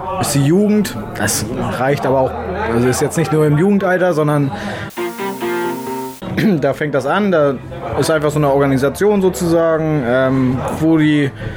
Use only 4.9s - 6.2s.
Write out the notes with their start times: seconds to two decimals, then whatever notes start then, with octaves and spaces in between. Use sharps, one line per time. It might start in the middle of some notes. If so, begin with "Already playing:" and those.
4.98 F3 A#3
5.20 C3 G3
5.42 F3 A#3
5.64 C3
5.87 C3